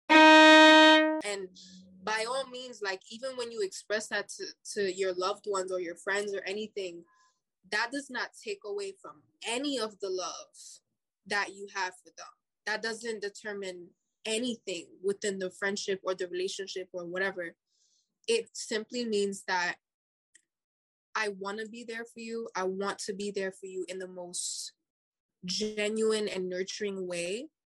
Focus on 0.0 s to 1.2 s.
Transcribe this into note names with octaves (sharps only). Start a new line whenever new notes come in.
D#4